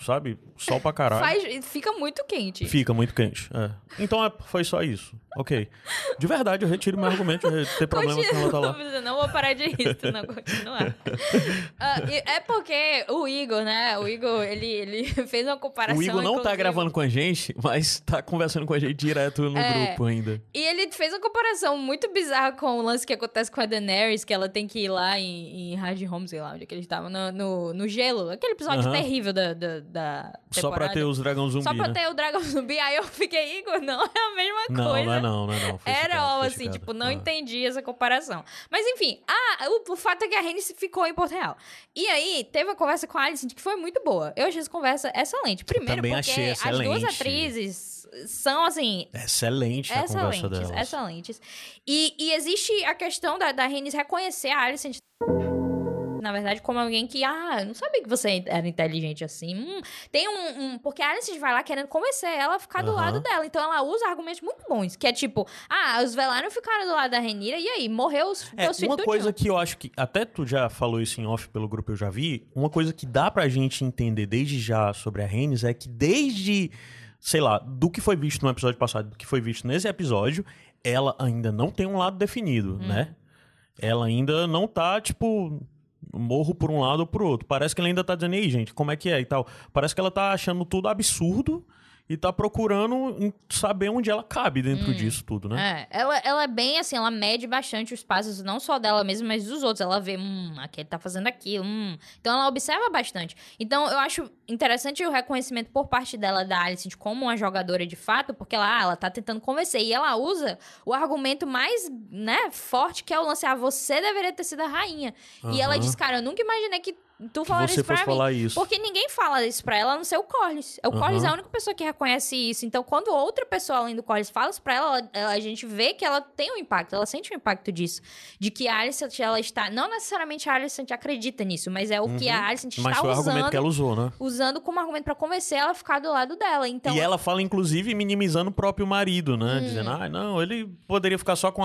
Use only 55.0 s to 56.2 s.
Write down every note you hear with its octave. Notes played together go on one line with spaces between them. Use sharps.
A#4
F1 F2 C3 B4
A#4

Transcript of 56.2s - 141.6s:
na verdade, como alguém que, ah, eu não sabia que você era inteligente assim. Hum, tem um, um- Porque a Alicent vai lá querendo convencer ela a ficar do lado dela. Então ela usa argumentos muito bons, que é tipo, ah, os Velaryon ficaram do lado da Rhaenyra, e aí, morreu os É, teus filhos uma coisa que eu acho que. Até tu já falou isso em off pelo grupo, eu já vi. Uma coisa que dá pra gente entender desde já sobre a Rhaenys é que desde. Sei lá, do que foi visto no episódio passado, do que foi visto nesse episódio, ela ainda não tem um lado definido, Hum. né? Ela ainda não tá, tipo. Morro por um lado ou por outro. Parece que ela ainda tá dizendo, ei, gente, como é que é e tal. Parece que ela tá achando tudo absurdo e tá procurando saber onde ela cabe dentro disso tudo, né? É, ela, ela é bem assim, ela mede bastante os passos, não só dela mesma, mas dos outros. Ela vê, hum, aquele tá fazendo aquilo, hum. Então ela observa bastante. Então eu acho interessante o reconhecimento por parte dela da Alicent como uma jogadora de fato, porque ela, ah, ela tá tentando convencer. E ela usa o argumento mais, né, forte, que é o lance, ah, você deveria ter sido a rainha. E ela diz, cara, eu nunca imaginei que tu Que falaria você isso pra mim. falar isso. Porque ninguém fala isso pra ela, a não ser o Corlys. O Aham. Corlys é a única pessoa que reconhece isso. Então, quando outra pessoa além do Corlys fala isso pra ela, ela- a gente vê que ela tem um impacto, ela sente um impacto disso. De que a Alicent, ela está... Não necessariamente a Alicent acredita nisso, mas é o que a Alicent Uhum. Mas está foi o usando, argumento que ela usou, né? usando como argumento pra convencer ela a ficar do lado dela. Então, e ela fala, inclusive, minimizando o próprio marido, né? Hum. Dizendo, ah, não, ele poderia ficar só com